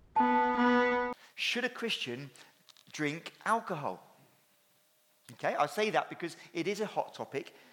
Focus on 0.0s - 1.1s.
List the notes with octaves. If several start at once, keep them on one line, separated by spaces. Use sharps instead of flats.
B3 A5
B3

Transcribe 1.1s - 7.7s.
Should a Christian drink alcohol? Okay, I say that because it is a hot topic